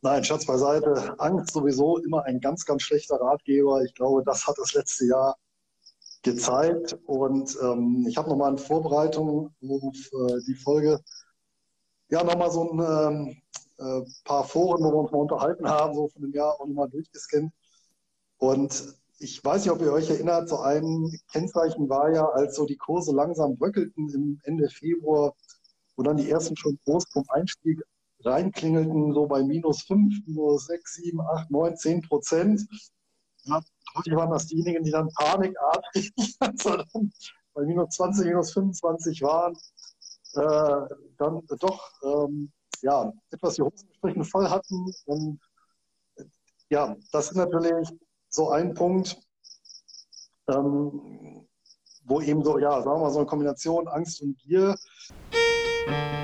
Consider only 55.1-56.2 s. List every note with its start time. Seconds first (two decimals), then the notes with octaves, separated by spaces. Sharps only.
55.33 A#4
55.87 D3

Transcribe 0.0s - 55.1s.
Nein, Schatz beiseite. Angst sowieso immer ein ganz, ganz schlechter Ratgeber. Ich glaube, das hat das letzte Jahr gezeigt. Und ähm, ich habe nochmal in Vorbereitung auf äh, die Folge ja nochmal so ein ähm, äh, paar Foren, wo wir uns mal unterhalten haben, so von dem Jahr auch nochmal durchgescannt. Und ich weiß nicht, ob ihr euch erinnert, so ein Kennzeichen war ja, als so die Kurse langsam bröckelten im Ende Februar, wo dann die ersten schon groß vom Einstieg reinklingelten, so bei minus fünf, minus sechs, sieben, acht, neun, zehn Prozent. Ja, häufig waren das diejenigen, die dann panikartig also dann bei minus 20, minus 25 waren äh, dann doch ähm, ja, etwas die Hosen entsprechend voll hatten. Und ja, das ist natürlich so ein Punkt, ähm, wo eben so, ja, sagen wir mal, so eine Kombination Angst und Gier